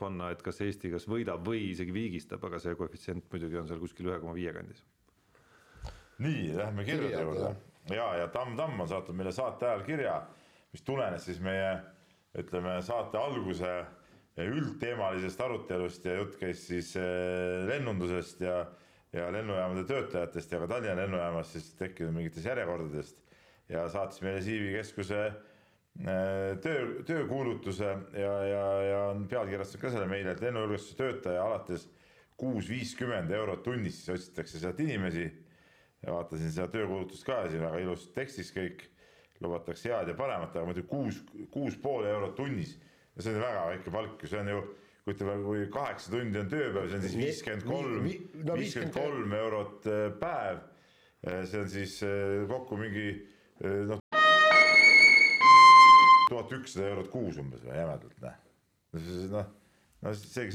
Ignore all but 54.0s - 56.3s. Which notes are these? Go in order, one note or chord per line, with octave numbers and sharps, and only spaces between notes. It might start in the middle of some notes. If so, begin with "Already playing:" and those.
D#5
C#7
C6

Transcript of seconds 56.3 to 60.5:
tuhat ükssada eurot kuus umbes või jämedalt, noh. noh no seegi